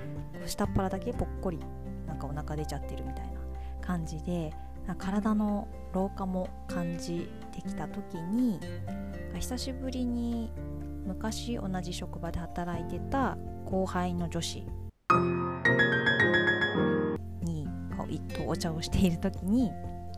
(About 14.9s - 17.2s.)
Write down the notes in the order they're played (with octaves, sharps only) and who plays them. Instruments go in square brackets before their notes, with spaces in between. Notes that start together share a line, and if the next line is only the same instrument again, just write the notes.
[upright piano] F2 C3 F3 D#6
C3 F3 A#3 A#6
G#6
G6
G#6
G#2 F3 G#3 A#6
G#6
G#6
G#6
F2 D#3 G3 A#3